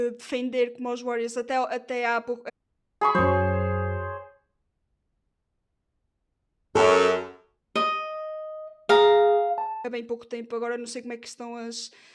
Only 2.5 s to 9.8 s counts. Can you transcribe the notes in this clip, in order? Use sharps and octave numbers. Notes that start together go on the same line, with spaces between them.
G#4 B5 C#6
F#2 F#3 C5 C#5
F#2 A4
D#5
G#4 F5 A#5
A5